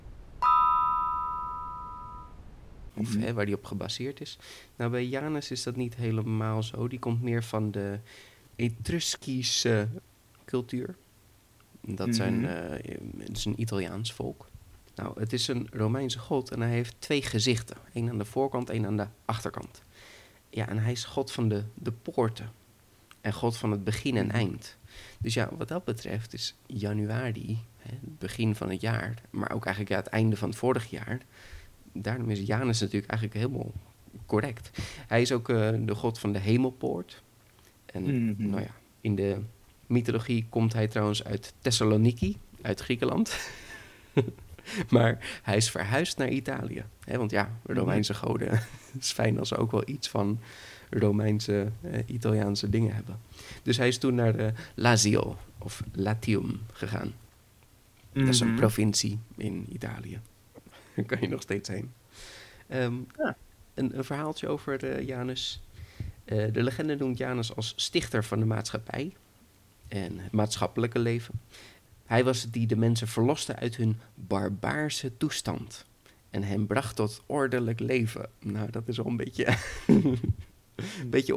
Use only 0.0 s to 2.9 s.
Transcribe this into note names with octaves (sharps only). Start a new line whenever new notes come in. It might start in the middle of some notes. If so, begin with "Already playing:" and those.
B5 D#6 E6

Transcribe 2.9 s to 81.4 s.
Of Mhm. hè, waar die op gebaseerd is. Nou, bij Janus is dat niet helemaal zo. Die komt meer van de Etruskische cultuur. Dat zijn, Mhm. eh, het is een Italiaans volk. Nou, het is een Romeinse god en hij heeft twee gezichten. Eén aan de voorkant, één aan de achterkant. Ja, en hij is god van de, de poorten. En god van het begin en eind. Dus ja, wat dat betreft is januari, hè, het begin van het jaar, maar ook eigenlijk ja, het einde van het vorig jaar. Daarom is Janus natuurlijk eigenlijk helemaal correct. Hij is ook eh, de god van de hemelpoort. En Mhm. nou ja, in de mythologie komt hij trouwens uit Thessaloniki, uit Griekenland. maar hij is verhuisd naar Italië. Hè, want ja, Romeinse goden. Is fijn als ze ook wel iets van Romeinse, eh, Italiaanse dingen hebben. Dus hij is toen naar de Lazio, of Latium, gegaan. Dat is een Mhm. provincie in Italië. Daar kan je nog steeds heen. Ehm, Ja. een, een verhaaltje over eh, Janus. Eh, de legende noemt Janus als stichter van de maatschappij en het maatschappelijke leven. Hij was het die de mensen verloste uit hun barbaarse toestand en hen bracht tot ordelijk leven. Nou, dat is wel een beetje, beetje